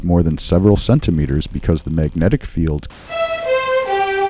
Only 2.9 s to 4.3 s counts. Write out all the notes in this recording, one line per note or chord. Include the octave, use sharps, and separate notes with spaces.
E5
C5
G4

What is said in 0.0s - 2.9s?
more than several centimeters because the magnetic field